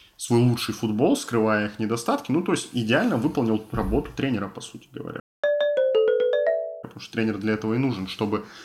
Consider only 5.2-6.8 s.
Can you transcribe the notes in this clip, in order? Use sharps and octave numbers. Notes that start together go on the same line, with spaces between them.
D5
D5
C5
A4
B4
B4
D5
E5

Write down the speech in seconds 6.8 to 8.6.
Потому что тренер для этого и нужен, чтобы